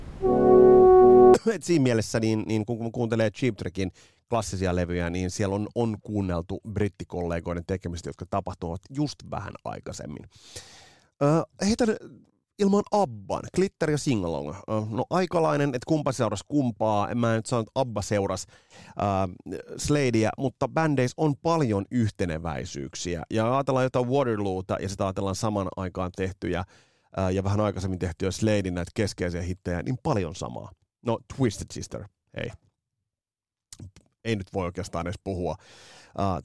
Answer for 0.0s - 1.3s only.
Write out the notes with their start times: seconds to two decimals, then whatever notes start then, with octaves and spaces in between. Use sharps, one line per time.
0.22 C#3 G#3 B3 F#4
0.97 B2 G#3 B3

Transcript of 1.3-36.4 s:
Et siinä mielessä, niin, niin kun kuuntelee Cheap Trickin klassisia levyjä, niin siellä on, on kuunneltu brittikollegoiden tekemistä, jotka tapahtuvat just vähän aikaisemmin. Öö, heitän ilman Abban, Glitter ja Singalong. No aikalainen, että kumpa seuras kumpaa. Mä nyt sano, että Abba seuras öö, Sladea, mutta bändeissä on paljon yhteneväisyyksiä. Ja ajatellaan jotain Waterloota ja sitä ajatellaan saman aikaan tehtyjä öö, ja vähän aikaisemmin tehtyjä Sladein näitä keskeisiä hittejä, niin paljon samaa. No, Twisted Sister, ei ei nyt voi oikeastaan edes puhua uh,